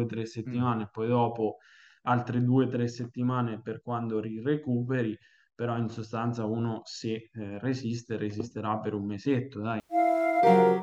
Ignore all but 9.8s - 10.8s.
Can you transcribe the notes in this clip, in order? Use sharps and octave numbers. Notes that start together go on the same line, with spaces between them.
E4 F5
C#3 F3 F#3 F#4 G4 A#4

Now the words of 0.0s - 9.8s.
o tre Mm. settimane e poi dopo altre due o tre settimane per quando ri- recuperi, però in sostanza uno se eh, resiste resisterà per un mesetto, dai,